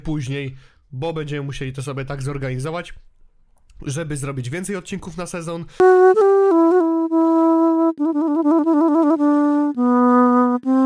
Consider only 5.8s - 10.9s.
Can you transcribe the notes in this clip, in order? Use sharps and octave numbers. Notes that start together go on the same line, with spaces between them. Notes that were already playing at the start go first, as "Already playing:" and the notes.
Already playing: F#4
A4
G4
E4
F#4
E4
E4
D4
E4
D4
E4
D4
E4
D4
E4
D4
E4
D4
E4
D4
E4
D4
E4
D4
B3
C4